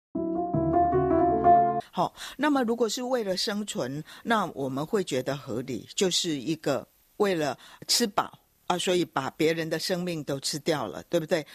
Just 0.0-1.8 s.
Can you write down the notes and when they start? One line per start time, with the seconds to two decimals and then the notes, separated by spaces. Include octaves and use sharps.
0.15 F#3 E4
0.35 F4
0.54 D#2 E4
0.73 F4
0.92 C#3 F#4
1.10 E4
1.18 F4
1.31 A3
1.44 F4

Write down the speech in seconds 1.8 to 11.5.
好，那么如果是为了生存，那我们会觉得合理，就是一个为了吃饱啊，所以把别人的生命都吃掉了，对不对？